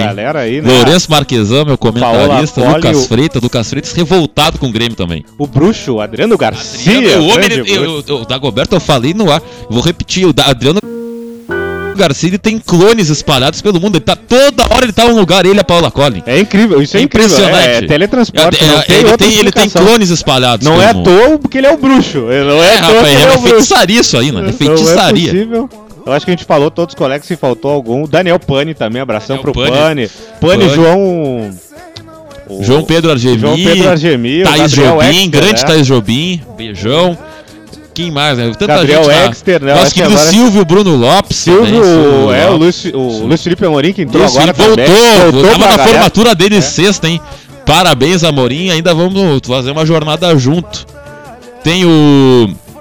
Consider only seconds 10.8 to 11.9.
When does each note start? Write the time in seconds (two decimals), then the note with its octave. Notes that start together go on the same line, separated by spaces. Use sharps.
10.83 A#3
11.49 F2 F3 G4 F#6